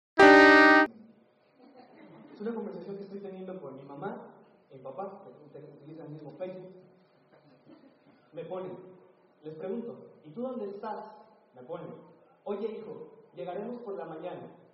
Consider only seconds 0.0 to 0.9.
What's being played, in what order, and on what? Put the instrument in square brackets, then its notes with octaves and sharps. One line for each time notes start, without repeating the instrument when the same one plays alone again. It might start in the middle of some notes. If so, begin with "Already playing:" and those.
[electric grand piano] D4 G4 [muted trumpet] D#4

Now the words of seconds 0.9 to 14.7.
mío. Es una conversación que estoy teniendo con mi mamá, mi papá, que utilizan el mismo Facebook. Me ponen, les pregunto, ¿y tú dónde estás? Me ponen, oye hijo, llegaremos por la mañana.